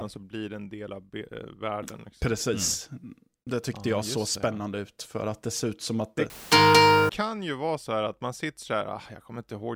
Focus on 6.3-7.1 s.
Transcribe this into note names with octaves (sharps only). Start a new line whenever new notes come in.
G#2 D#3 A#4
A#4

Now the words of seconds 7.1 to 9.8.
kan ju vara så här att man sitter så här, ah, jag kommer inte ihåg,